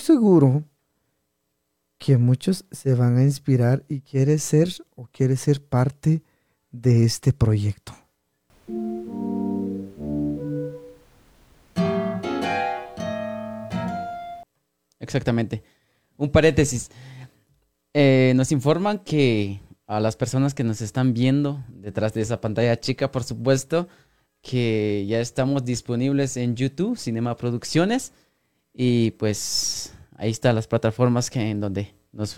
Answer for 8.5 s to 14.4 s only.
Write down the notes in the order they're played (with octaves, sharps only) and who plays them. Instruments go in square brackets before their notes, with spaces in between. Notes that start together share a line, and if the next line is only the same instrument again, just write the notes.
[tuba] A3 [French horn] F4
[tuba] G2 [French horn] A#3
[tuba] D2 [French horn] D4
[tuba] D3 [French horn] B4
[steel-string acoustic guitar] A2 F#3 G3 G4
A#3 B3 C#4 F4 G#4 A4
F#4 B4 D#5 F5 G5 G#5
A2 D#5
A#2 F#3 A#3 E4
F5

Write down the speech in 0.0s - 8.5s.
seguro que muchos se van a inspirar y quiere ser o quiere ser parte de este proyecto.